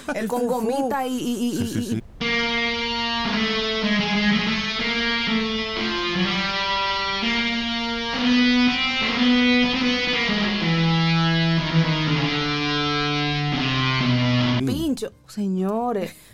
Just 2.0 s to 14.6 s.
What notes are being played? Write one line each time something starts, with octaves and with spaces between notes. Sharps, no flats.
A#3
G#3
A3
G#3
G#3
G#3
A3
G#3
A3
A#3
A3
F3
F#3
G3
A#3
C4
B3
C4
A3
A#3
B3
B3
C4
B3
B3
A#3
G#3
G3
F#3
E3
D#3
E3
D#3
D3
C#3
D3
C3
B2
A2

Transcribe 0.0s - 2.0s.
El con gomita y, y- y- Sí, sí, y- y sí.